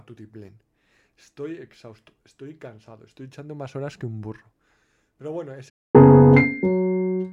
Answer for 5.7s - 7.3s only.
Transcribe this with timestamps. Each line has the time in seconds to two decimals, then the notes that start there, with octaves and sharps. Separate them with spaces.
5.95 F#1 C#3 B3 G#4 A5 A#5
6.36 C7
6.63 F#3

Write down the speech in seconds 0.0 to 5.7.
tutiplén. Estoy exhausto, estoy cansado, estoy echando más horas que un burro. Pero bueno, es